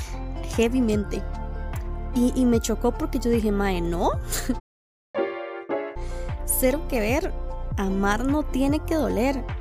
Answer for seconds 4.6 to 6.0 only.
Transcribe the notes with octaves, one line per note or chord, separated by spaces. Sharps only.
F4 G4 A#4 C#5 D5
D4 F4 G#4 C#5 E5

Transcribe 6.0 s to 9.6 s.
cero que ver, amar no tiene que doler.